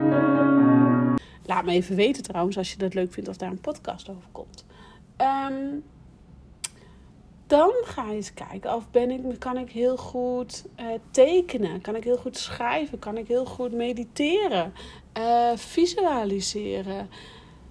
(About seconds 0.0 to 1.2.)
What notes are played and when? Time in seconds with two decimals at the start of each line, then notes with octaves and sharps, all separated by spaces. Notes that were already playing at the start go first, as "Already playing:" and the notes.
Already playing: C#3 D#4
0.12 C#4
0.35 C#4
0.57 B2
0.81 C#4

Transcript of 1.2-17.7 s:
Laat me even weten trouwens als je dat leuk vindt als daar een podcast over komt. Um, dan ga je eens kijken of ben ik, kan ik heel goed uh, tekenen, kan ik heel goed schrijven, kan ik heel goed mediteren, uh, visualiseren.